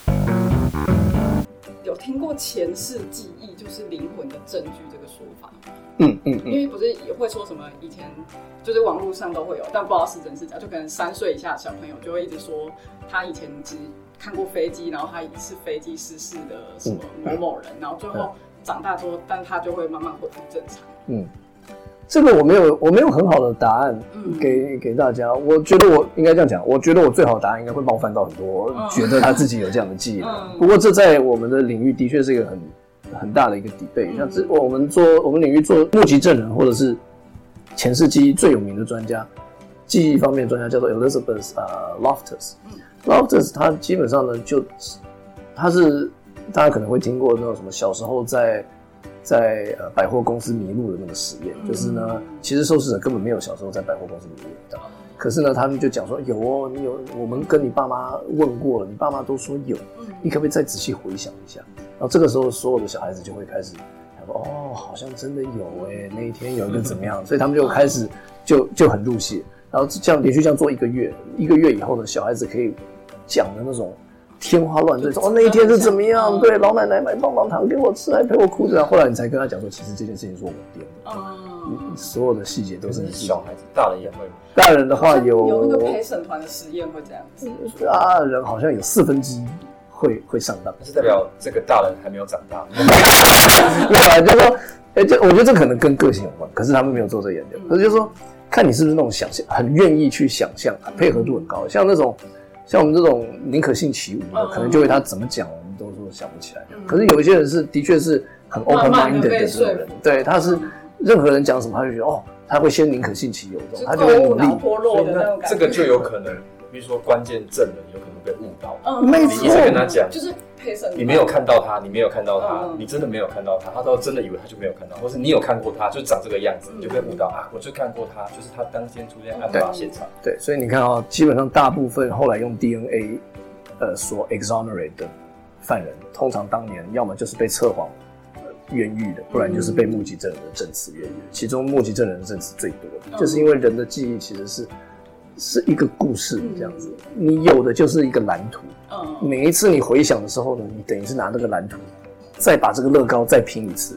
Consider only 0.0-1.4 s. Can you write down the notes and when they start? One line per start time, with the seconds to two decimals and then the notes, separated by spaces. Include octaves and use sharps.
0.07 G1
0.27 A#2 D#3 F#3
0.50 B1 E2 C3
0.74 D2
0.88 E2 G#2 B2 F#3
1.13 G1 D2 G#2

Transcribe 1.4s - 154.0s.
有听过前世记忆就是灵魂的证据这个说法吗？嗯嗯，因为不是也会说什么以前就是网络上都会有，但不知道是真是假，就可能三岁以下的小朋友就会一直说他以前只看过飞机，然后他是飞机失事的什么某某人，然后最后长大之后，但他就会慢慢恢复正常。嗯，这个我没有，我没有很好的答案给给大家。我觉得我应该这样讲，我觉得我最好的答案应该会冒犯到很多觉得他自己有这样的记忆。不过这在我们的领域的确是一个很很大的一个底背。像这我们做我们领域做目击证人或者是前世记忆最有名的专家，记忆方面专家叫做 Elizabeth 呃 Loftus。Loftus 他基本上呢就 他是大家可能会听过那种什么小时候在。在呃百货公司迷路的那个实验，就是呢，其实受试者根本没有小时候在百货公司迷路的，可是呢，他们就讲说有哦，你有，我们跟你爸妈问过了，你爸妈都说有，你可不可以再仔细回想一下？然后这个时候，所有的小孩子就会开始说哦，好像真的有哎，那一天有一个怎么样？所以他们就开始就就很入戏，然后这样连续这样做一个月，一个月以后呢，小孩子可以讲的那种。天花乱坠，哦，那一天是怎么样？对，老奶奶买棒棒糖给我吃，还陪我哭着。后来你才跟他讲说，其实这件事情是我们编的。哦，所有的细节都是你小孩子，大人也会吗？大人的话有有那个陪审团的实验会这样子。大人好像有四分之一会会上当，是代表这个大人还没有长大。没有，就说，哎，这我觉得这可能跟个性有关。可是他们没有做这研究，可是就说，看你是不是那种想象很愿意去想象，配合度很高，像那种。像我们这种宁可信其无的，可能就会他怎么讲，我们都说想不起来。可是有一些人是，的确是很 open minded 的这种人，对，他是 任何人讲什么，他就觉得哦，他会先宁可信其有，这种他就会努力。这个就有可能，比如说关键证人有可能被误导，没错，你一直跟他讲，就是。你没有看到他，你没有看到他，你真的没有看到他，他都真的以为他就没有看到，或是你有看过他，就长这个样子，你就被误导啊！我就看过他，就是他当天出现案发现场。对，所以你看啊，基本上大部分后来用 DNA，呃，所 exonerate 的 犯人，通常当年要么就是被测谎冤狱的，不然就是被目击证人的证词冤狱。其中目击证人的证词最多，就是因为人的记忆其实是。是一个故事这样子，你有的就是一个蓝图。嗯，每一次你回想的时候呢，你等于是拿那个蓝图，再把这个乐高再拼一次。